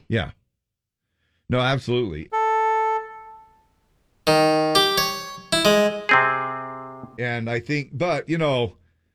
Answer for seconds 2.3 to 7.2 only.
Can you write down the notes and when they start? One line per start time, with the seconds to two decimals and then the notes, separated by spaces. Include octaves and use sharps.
2.32 A4
4.27 D#3
4.75 G4
4.98 C#5
5.53 E4
5.65 G#3
6.09 C3 C4 G#4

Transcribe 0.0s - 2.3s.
Yeah. No, absolutely.